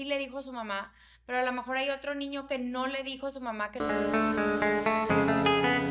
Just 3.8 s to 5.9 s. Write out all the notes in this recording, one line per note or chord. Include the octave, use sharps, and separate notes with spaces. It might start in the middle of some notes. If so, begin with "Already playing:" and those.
Already playing: D2 D3
G#3
A3
G#3
G#3
A3
F2 C#3 G#3
A3
G#4
B3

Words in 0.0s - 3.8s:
le dijo a su mamá, pero a lo mejor hay otro niño que no le dijo a su mamá que